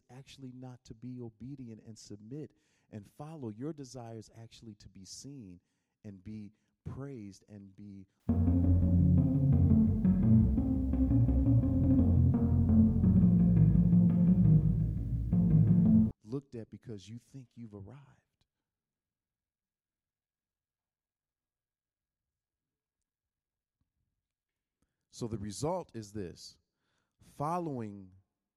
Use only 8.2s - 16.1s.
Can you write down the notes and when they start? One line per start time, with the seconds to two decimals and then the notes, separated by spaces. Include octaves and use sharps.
8.28 F2 A#3
8.46 F2 C4
8.64 F#1 C#4
8.82 F2 C#4
9.00 C#3
9.17 C#3 C4
9.35 C#3
9.52 F2 A#3
9.69 F#1 A3
9.87 F#1
10.04 F#1 F#3
10.23 A#2 A3
10.41 C2
10.57 C2 C4
10.75 C2
10.93 C2 C4
11.10 A#2 C#4
11.28 C2 C4
11.46 A#2 C#4
11.63 F1 C4
11.81 C3 C#4
11.90 C4
11.98 F2 A#3
12.16 C3
12.33 F1 A#3
12.51 C3
12.68 F2 A3
12.86 F1
13.03 A2 F#3
13.16 F#3
13.21 A2 F3
13.39 A#1 F3
13.56 A2 D#3
13.74 A2 F3
13.92 A2 F3
14.09 A2 F3
14.27 A#1 F#3
14.44 A1 D#3
14.62 A1
14.80 A1
14.97 A1
15.15 A1
15.32 A2 F3
15.50 A1 D#3
15.67 A2 F3
15.85 F1 A3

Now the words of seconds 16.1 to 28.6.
looked at because you think you've arrived. So the result is this following,